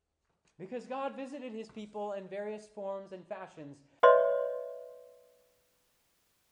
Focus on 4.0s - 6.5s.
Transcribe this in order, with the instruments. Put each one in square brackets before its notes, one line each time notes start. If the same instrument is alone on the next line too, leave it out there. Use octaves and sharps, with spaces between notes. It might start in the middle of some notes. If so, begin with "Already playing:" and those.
[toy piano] B4 C#5 D#5 E5 C6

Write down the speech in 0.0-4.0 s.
Because God visited his people in various forms and fashions,